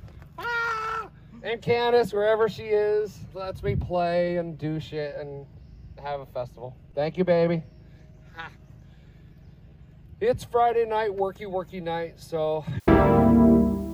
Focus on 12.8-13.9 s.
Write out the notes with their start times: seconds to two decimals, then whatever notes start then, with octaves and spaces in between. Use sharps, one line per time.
12.87 G#1 D2 G3 A#3 E4